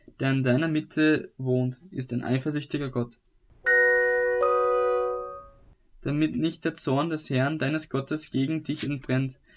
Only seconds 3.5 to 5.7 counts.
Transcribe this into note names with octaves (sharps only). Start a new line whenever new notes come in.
F#4 B4 F#6 A#6
C#5 D#6